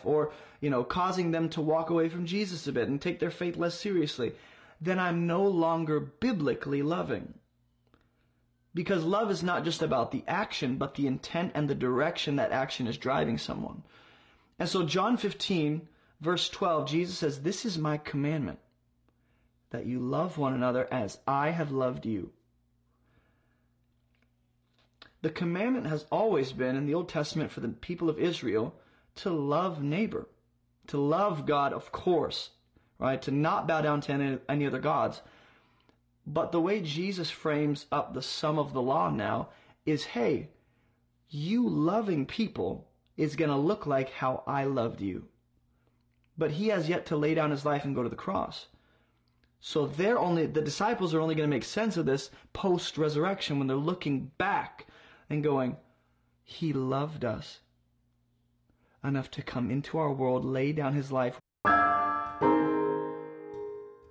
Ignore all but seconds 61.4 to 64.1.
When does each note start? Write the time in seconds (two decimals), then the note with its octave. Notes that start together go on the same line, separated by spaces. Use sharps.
61.65 D4 F5 D6 E6 G#6
62.41 D#3 C4 G#4 A#5